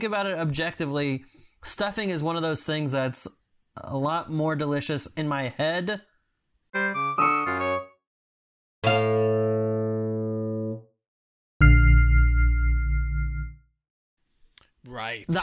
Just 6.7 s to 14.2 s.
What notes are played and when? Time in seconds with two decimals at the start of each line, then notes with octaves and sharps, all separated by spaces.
6.74 G3 C5
6.95 C#3 D6
7.18 D3 C#6 D#6 E6
7.46 F#2 F4
7.60 C#5
8.84 A2 F5
11.61 A#1 D3 F6 C7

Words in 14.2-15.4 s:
Right. The